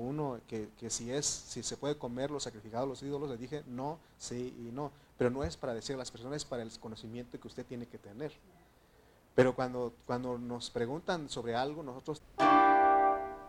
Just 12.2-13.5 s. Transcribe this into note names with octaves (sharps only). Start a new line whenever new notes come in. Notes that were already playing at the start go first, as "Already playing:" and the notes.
A#3 D4 E4 G4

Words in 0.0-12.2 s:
uno, que, si es, si se puede comer los sacrificados, los ídolos, le dije no, sí y no. Pero no es para decir a las personas, es para el conocimiento que usted tiene que tener. Pero cuando, cuando nos preguntan sobre algo, nosotros